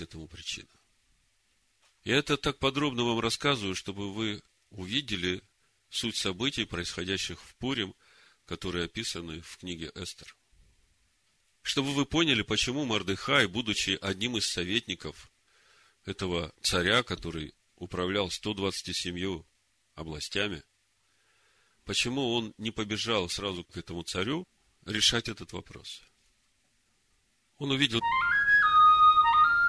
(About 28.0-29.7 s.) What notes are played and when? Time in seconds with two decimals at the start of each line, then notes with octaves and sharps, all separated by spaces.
28.02 A#5
28.12 C6
28.21 F6
28.32 G#6
28.47 G#6
28.63 D#6
29.24 A#5
29.33 D#6
29.44 F6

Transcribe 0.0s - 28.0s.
этому причина. Я это так подробно вам рассказываю, чтобы вы увидели суть событий, происходящих в Пурим, которые описаны в книге Эстер. Чтобы вы поняли, почему Мардыхай, будучи одним из советников этого царя, который управлял 127 областями, почему он не побежал сразу к этому царю решать этот вопрос. Он увидел,